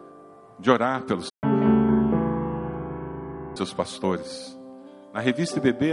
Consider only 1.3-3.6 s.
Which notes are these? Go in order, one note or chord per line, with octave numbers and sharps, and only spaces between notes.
C#3 A3
G3
D2 A3
D2
E3